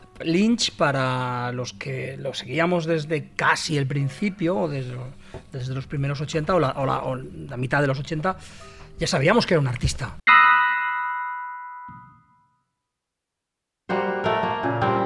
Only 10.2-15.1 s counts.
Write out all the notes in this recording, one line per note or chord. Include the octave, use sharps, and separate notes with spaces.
B5 D#6 E6 F#6 A#6 C7
G3 A#3 F#4 C5
A3 A#4
A#3
A#2 C#3
G3 C4 D4 A#4